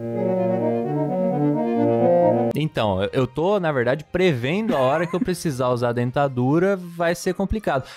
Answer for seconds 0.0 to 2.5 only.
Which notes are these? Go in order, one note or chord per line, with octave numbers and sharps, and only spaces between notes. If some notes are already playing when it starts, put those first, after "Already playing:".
Already playing: A#2
F#3 G#4
F#4
A#2 F4
F#4
A#3 D#4
F4
D3 F#4
D#4
F#3 B3
A#3
D3 B3
D4
A#3 D#4
F4
A#2 D4
A#3
F3 B3
A#2 D#4
B3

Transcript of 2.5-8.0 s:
Então, eu- tô, na verdade, prevendo a hora que eu precisar usar a dentadura, vai ser complicado.